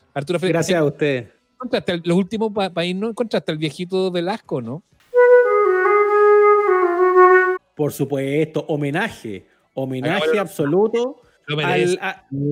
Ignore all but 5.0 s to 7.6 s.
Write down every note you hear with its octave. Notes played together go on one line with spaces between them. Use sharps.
B4
B4
G#4
F#4
G#4
G#4
G#4
F#4
F4
F#4
F#4
F#4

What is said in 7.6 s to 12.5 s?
Por supuesto, homenaje. Homenaje absoluto a,